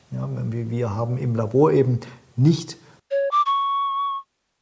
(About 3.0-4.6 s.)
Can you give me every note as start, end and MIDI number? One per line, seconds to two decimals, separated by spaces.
3.11 3.31 73
3.31 3.42 86
3.46 4.17 85